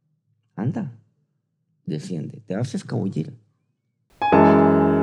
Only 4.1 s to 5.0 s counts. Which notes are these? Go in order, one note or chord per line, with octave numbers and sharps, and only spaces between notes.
G#5
F#2 E3 G#3 A5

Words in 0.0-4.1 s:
Anda, desciende, te vas a escabullir.